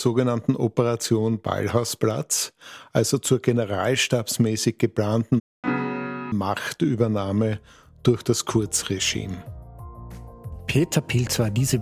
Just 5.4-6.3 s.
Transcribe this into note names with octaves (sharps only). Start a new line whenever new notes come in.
C#3 F#3 B3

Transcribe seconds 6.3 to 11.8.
Machtübernahme durch das Kurzregime. Peter Pilz war diese